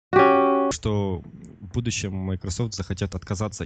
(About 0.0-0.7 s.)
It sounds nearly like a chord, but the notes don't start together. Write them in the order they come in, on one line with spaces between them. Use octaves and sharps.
F#4 G4 C#4